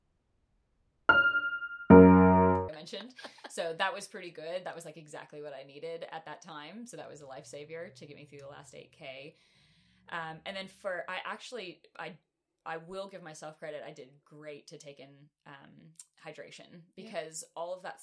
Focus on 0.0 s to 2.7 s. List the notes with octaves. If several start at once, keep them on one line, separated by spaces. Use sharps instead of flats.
F6
F#2 A#4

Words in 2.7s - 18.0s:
I mentioned. So that was pretty good. That was like exactly what I needed at that time. So that was a lifesaver to get me through the last 8k. Um, and then for I actually I I will give myself credit. I did great to take in um, hydration because all of that